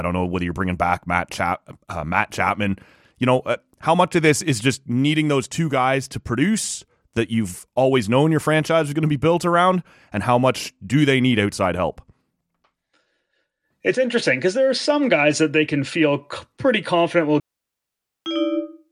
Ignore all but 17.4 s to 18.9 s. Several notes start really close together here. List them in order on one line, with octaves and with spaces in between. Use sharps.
E4 D5 D#4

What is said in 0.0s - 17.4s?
I don't know whether you're bringing back Matt, Chap, uh, Matt Chapman. You know, uh, how much of this is just needing those two guys to produce that you've always known your franchise is going to be built around? And how much do they need outside help? It's interesting because there are some guys that they can feel c- pretty confident will